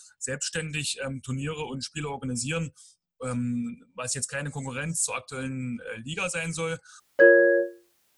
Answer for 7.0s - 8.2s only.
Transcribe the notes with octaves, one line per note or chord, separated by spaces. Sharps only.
F4 A#4 C#5 G#6